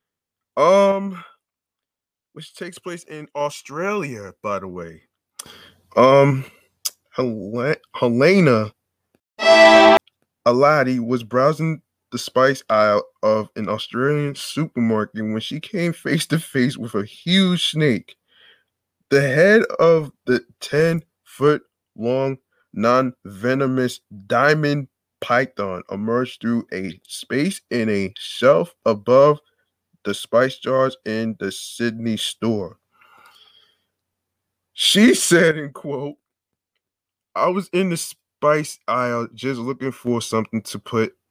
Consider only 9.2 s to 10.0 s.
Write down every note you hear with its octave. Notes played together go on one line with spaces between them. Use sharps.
A3 E4 G4 E5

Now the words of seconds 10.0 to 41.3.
Aladi was browsing the spice aisle of an Australian supermarket when she came face to face with a huge snake. The head of the 10 foot long non venomous diamond python emerged through a space in a shelf above the spice jars in the Sydney store. She said, in quote, I was in the spice aisle just looking for something to put